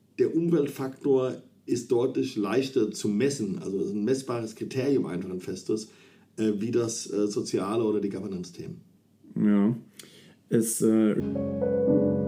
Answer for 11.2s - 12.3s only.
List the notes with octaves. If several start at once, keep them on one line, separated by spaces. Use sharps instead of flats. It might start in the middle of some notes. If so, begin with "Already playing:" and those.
Already playing: F#2 C#3 G#3
C#5
B4
F#2 C#3 G#3 D4